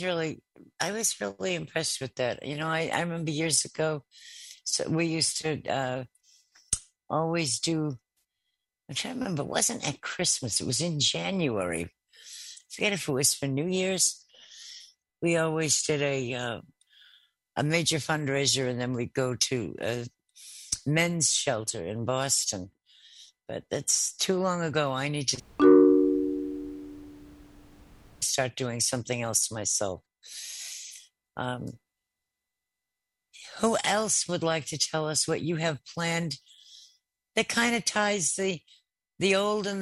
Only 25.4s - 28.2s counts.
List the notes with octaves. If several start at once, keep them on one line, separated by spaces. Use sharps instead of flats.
D4 F#4 A#4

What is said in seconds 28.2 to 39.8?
start doing something else myself. Um, who else would like to tell us what you have planned that kind of ties the the old and